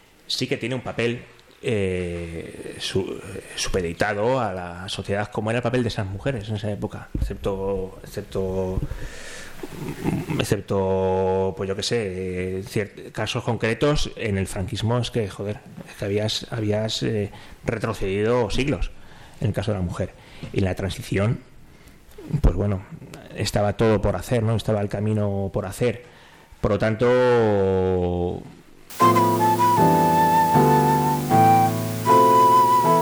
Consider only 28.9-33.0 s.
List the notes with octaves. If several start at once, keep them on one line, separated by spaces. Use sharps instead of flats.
A2 F3 B3 F4 A4 C6
C6
B5
A5
B5
F2 E3 G3 B3 D4 A5
D2 D3 G3 B3 F4
A2 E3 B3 G5
B2 A3 C4 F4 A4 B5
E3 B3 E4 A4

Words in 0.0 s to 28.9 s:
sí que tiene un papel eh, su, supeditado a la sociedad como era el papel de esas mujeres en esa época, excepto, excepto excepto, pues yo que sé, eh, casos concretos en el franquismo es que, joder, es que habías, habías eh, retrocedido siglos en el caso de la mujer. Y la transición, pues bueno, estaba todo por hacer, ¿no? Estaba el camino por hacer. Por lo tanto,